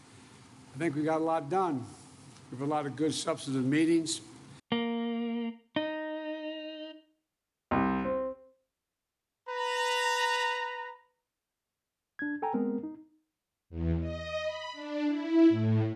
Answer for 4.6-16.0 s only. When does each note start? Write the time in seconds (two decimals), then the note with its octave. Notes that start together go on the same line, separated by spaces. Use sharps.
4.72 A#3
5.76 D#4
7.71 C2
8.05 C4
9.49 B4 A#5
12.19 D4 G#6
12.42 A4 G5 G#5 A#5
12.54 G#3 B3 C4 A#4
12.83 D#4
13.70 E2
14.00 D#5
14.42 B5
14.73 D4
15.05 E4
15.49 A2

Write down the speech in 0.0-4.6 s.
I think we got a lot done. We have a lot of good substantive meetings,